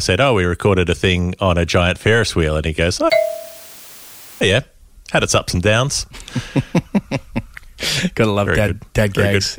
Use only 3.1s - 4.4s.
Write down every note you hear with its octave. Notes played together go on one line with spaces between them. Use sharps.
D#5 E5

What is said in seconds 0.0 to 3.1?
said, "Oh, we recorded a thing on a giant Ferris wheel," and he goes, "Oh